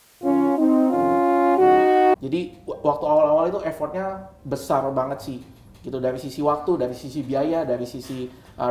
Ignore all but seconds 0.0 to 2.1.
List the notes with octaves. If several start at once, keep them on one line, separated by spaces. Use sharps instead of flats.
F#2 D#3 C#4 F4
C4 D#4
F2 C3 D#3 C#4 F4
C#2 C#3 F3 D#4 F#4